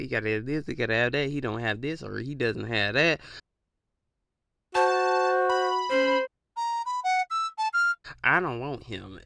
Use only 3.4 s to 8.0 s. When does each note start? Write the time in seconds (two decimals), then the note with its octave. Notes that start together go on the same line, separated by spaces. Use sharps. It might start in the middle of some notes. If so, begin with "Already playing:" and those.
4.75 F#4 C5 A5
5.49 B5
5.90 C#4 C5
6.56 A#5
6.85 B5
7.04 F#5
7.30 E6
7.58 A5
7.73 F6